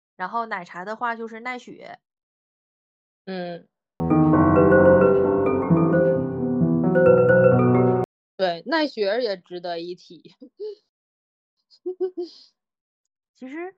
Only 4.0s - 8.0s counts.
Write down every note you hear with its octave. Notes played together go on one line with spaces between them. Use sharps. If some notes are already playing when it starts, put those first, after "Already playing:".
Already playing: E2
D#3 A4
F#1
G3 B4
C5
F#2
C5
G3 B4
G2
C4 A4
G4
E3
A4
G3 C5
C3
B3
E3
F#3
C5
B1 B4
B4
B1 C5
B4
B2
A4
F#3 G4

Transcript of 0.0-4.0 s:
然后奶茶的话就是奈雪。嗯，